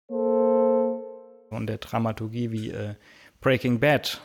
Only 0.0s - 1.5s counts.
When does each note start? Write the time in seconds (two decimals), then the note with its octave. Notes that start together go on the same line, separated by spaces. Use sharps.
0.11 A#3 A4 C5